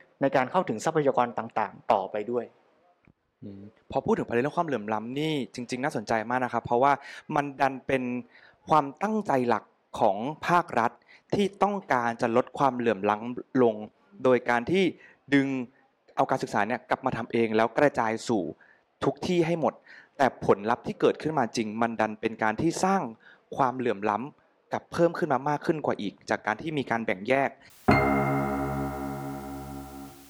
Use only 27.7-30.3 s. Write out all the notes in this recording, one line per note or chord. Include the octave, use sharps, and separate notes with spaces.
C#2 C7